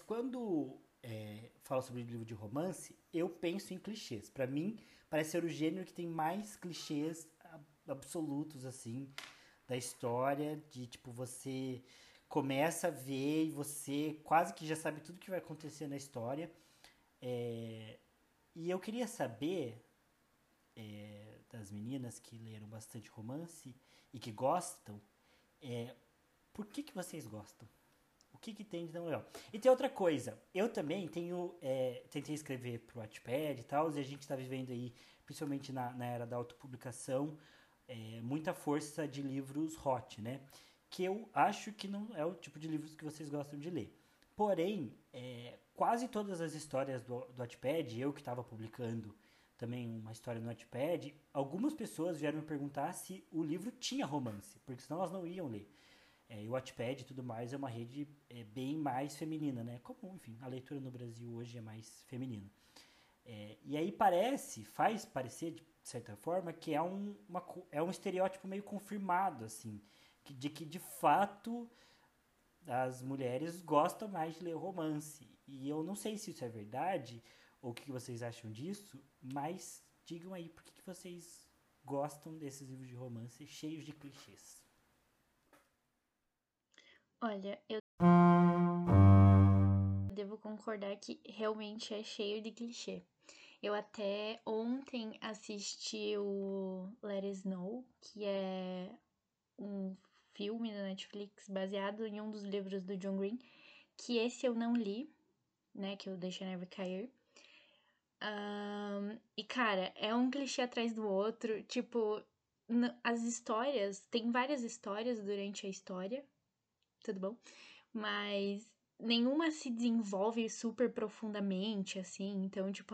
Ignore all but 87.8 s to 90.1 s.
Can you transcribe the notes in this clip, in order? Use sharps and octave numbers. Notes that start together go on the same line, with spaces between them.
F3
G2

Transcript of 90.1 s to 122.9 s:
devo concordar que realmente é cheio de clichê. Eu até ontem assisti o Let It Snow, que é um filme da Netflix baseado em um dos livros do John Green, que esse eu não li, né, que é o Deixa a Neve Cair. Ahn, e, cara, é um clichê atrás do outro, tipo, as histórias, tem várias histórias durante a história, tudo bom? Mas nenhuma se desenvolve super profundamente, assim. Então, tipo,